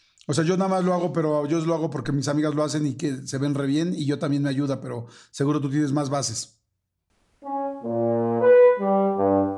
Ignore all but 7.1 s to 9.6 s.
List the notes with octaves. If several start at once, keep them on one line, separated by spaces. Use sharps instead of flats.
C#4
A#2
B4
G3
G2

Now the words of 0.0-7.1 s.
O sea, yo nada más lo hago, pero yo lo hago porque mis amigas lo hacen y que se ven re bien y yo también me ayuda, pero seguro tú tienes más bases.